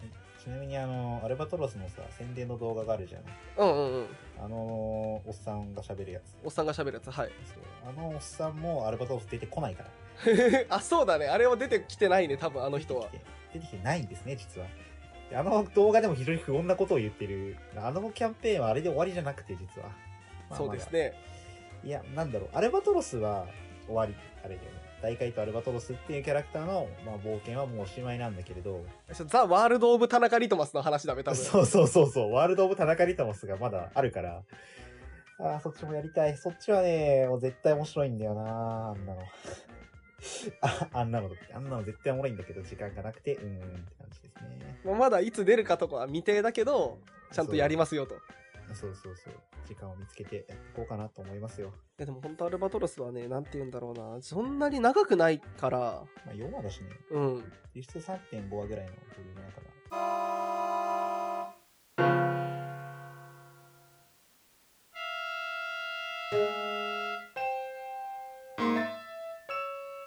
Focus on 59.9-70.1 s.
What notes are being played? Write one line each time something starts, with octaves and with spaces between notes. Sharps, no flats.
G3 E4 F4 D#6
C#3 F3 B3
E5 F5
G#3
C5 G5 E7
G#2 A#3 C6
E5 A6
C#5 E6 E7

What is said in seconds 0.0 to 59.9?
ちなみにあの、アルバトロスのさ、宣伝の動画があるじゃん。うんうんうん。あのおっさんが喋るやつ。おっさんが喋るやつ、はい。そう。あのおっさんもアルバトロス出てこないから。あ、そうだね。あれは出てきてないね、多分あの人は。出てきて出てきてないんですね、実は。であの動画でも非常に不穏なことを言ってる。あのキャンペーンはあれで終わりじゃなくて、実は。まあそうですね。いや、なんだろう、アルバトロスは終わり、あれだよね。大海とアルバトロスっていうキャラクターの、まあ、冒険はもうおしまいなんだけれど、ザ・ワールド・オブ・田中リトマスの話だべ、多分。そうそうそうそう、ワールド・オブ・田中リタモスがまだあるから、ああ、そっちもやりたい。そっちはね、もう絶対面白いんだよなあんなの。あ、あんなの、あんなの絶対おもろいんだけど、時間がなくて、うん、うんって感じですね。まだいつ出るかとかは未定だけど、ちゃんとやりますよと。いそうそうそう。時間を見つけてやっていこうかなと思いますよ。やでも本当アルバトロスはね、なんて言うんだろうな。そんなに長くないから、まあ、4話だしね。うん。実質3.5話ぐらいのボリュームだから。